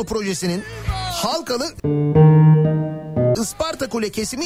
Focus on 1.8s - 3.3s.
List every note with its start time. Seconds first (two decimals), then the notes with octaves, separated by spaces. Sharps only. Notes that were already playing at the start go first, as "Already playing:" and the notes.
1.84 D3
2.15 D#3
2.64 D#4
3.16 B2